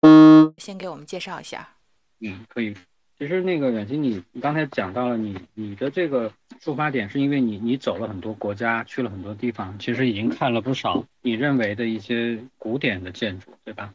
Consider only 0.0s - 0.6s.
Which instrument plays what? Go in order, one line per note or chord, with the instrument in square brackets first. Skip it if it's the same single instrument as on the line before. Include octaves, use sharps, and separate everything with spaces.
[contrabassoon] D#3